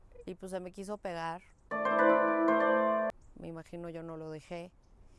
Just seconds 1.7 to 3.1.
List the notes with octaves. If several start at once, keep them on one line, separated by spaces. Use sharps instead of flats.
A3 D5
C5
E4
B4 D5
E4
E4
A3 C5
D5